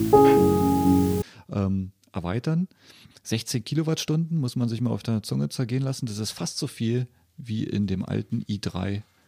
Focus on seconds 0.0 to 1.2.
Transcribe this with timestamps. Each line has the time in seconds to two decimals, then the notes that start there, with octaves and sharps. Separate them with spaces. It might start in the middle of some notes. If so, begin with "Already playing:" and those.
Already playing: A1
0.13 C#3 G#4
0.37 F#2
0.61 C#3
0.84 F#2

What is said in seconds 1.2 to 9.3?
ähm, erweitern. 16 Kilowattstunden muss man sich mal auf der Zunge zergehen lassen. Das ist fast so viel, wie in dem alten i3